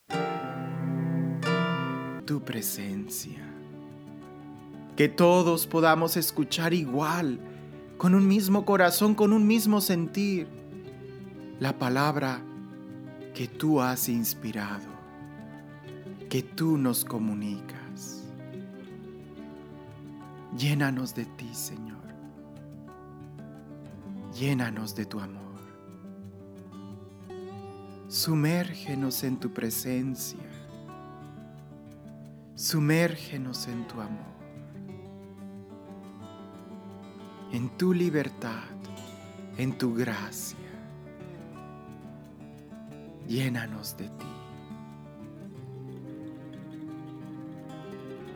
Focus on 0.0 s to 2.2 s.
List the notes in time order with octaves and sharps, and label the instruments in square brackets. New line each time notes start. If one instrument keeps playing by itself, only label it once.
[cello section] D3 F3 [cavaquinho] G4 A#4 E5
[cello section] C3 E3
[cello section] D3 F3 [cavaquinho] E4 A#4 D5
[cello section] C3 E3